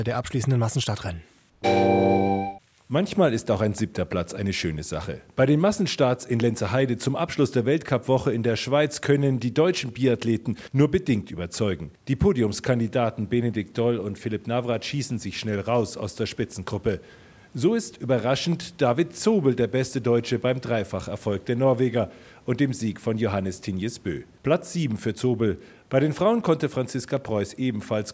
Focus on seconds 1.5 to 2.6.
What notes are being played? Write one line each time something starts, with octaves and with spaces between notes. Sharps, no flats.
G2 A#2 G5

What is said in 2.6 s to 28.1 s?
Manchmal ist auch ein siebter Platz eine schöne Sache. Bei den Massenstarts in Lenzerheide zum Abschluss der Weltcup-Woche in der Schweiz können die deutschen Biathleten nur bedingt überzeugen. Die Podiumskandidaten Benedikt Doll und Philipp Navrat schießen sich schnell raus aus der Spitzengruppe. So ist überraschend David Zobel der beste Deutsche beim Dreifacherfolg der Norweger und dem Sieg von Johannes Tinjes Bö. Platz 7 für Zobel. Bei den Frauen konnte Franziska Preuß ebenfalls